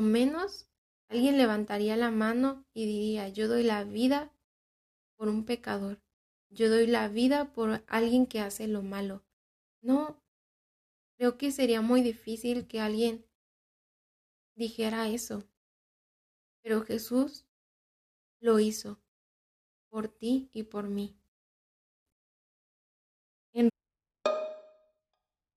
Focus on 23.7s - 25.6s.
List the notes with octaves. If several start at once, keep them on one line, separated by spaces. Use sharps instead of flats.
D#5